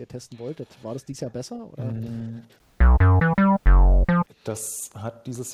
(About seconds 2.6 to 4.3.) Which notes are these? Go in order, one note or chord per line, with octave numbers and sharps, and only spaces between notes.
B1
F#2
E3
G3
F#1
F3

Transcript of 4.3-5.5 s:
das hat dieses